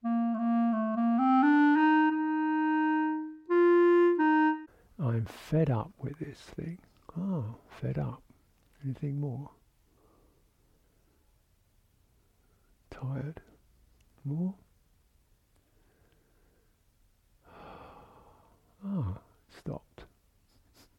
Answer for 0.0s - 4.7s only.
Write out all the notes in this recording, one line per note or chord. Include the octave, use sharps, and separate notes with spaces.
A#3
A3
A#3
A3
A#3
C4
D4
D#4
D#4
F4
D#4